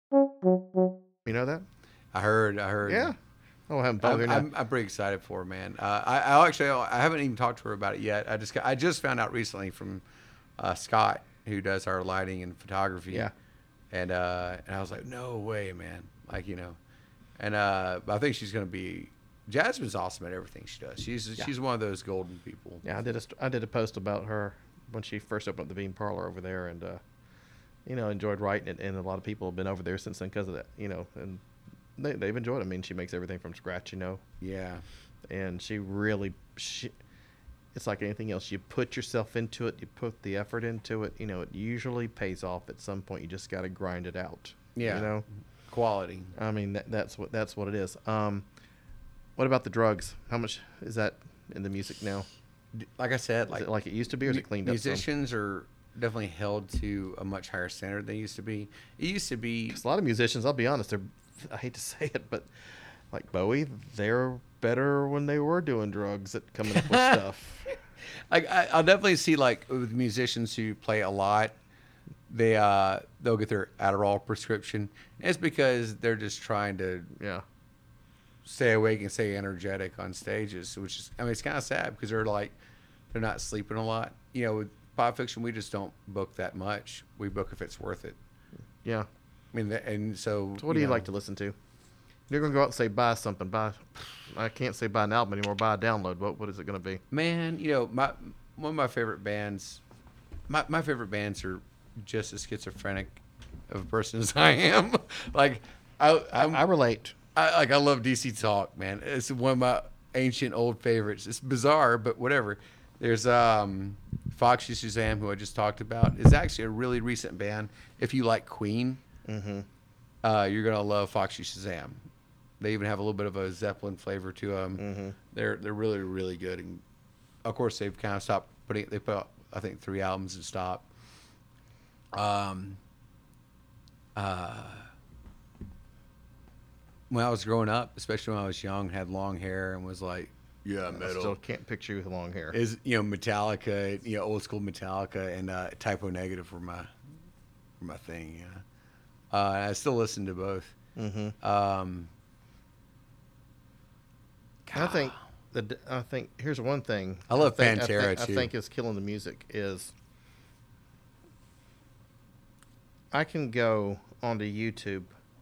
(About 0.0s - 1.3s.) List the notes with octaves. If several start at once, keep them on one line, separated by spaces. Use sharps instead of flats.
C#4
F#3
F#3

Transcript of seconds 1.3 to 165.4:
You know that? I heard. I heard. Yeah. Oh, I haven't told her I'm. I'm, I'm pretty excited for her, man. Uh, I, I actually I haven't even talked to her about it yet. I just I just found out recently from uh, Scott, who does our lighting and photography. Yeah. And uh, and I was like, no way, man. Like you know, and uh, I think she's gonna be. Jasmine's awesome at everything she does. She's she's one of those golden people. Yeah, I did a I did a post about her when she first opened up the Bean Parlor over there, and uh, you know enjoyed writing it. And a lot of people have been over there since then because of that. You know, and they they've enjoyed it. I mean, she makes everything from scratch. You know, Yeah. and she really she. It's like anything else. You put yourself into it. You put the effort into it. You know, it usually pays off at some point. You just got to grind it out. Yeah. You know. Quality. I mean, that, that's what that's what it is. Um, what about the drugs? How much is that in the music now? Like I said, like it like it used to be, or is it cleaned up? musicians are definitely held to a much higher standard than they used to be. It used to be 'Cause a lot of musicians, I'll be honest, they're I hate to say it, but like Bowie, they're better when they were doing drugs at coming up with stuff. I, I'll definitely see like with musicians who play a lot, they uh they'll get their Adderall prescription. It's because they're just trying to Yeah. stay awake and stay energetic on stages, which is I mean it's kind of sad because they're like they're not sleeping a lot. You know, with pop fiction we just don't book that much. We book if it's worth it. Yeah. I mean, and so. So what do you know, like to listen to? You're gonna go out and say buy something. Buy. I can't say buy an album anymore. Buy a download. What what is it gonna be? Man, you know, my one of my favorite bands, my my favorite bands are just as schizophrenic of a person as I am. like I I'm, I relate. I like I love DC Talk, man. It's one of my ancient old favorites. It's bizarre, but whatever. There's um Foxy Shazam, who I just talked about, is actually a really recent band. If you like Queen, Mm-hmm. uh, you're gonna love Foxy Shazam. They even have a little bit of a Zeppelin flavor to them. Mhm. They're they're really really good. And of course, they've kind of stopped putting. They put out I think three albums and stopped. Um. Uh. When I was growing up, especially when I was young, had long hair and was like, yeah, I metal still can't picture you with long hair. is you know Metallica, you know old school Metallica and uh, Type O Negative were my were my thing. Yeah, uh, I still listen to both. mm-hmm. Um, I think the I think here's one thing. I love think, Pantera, I think, too. I think is killing the music is I can go onto YouTube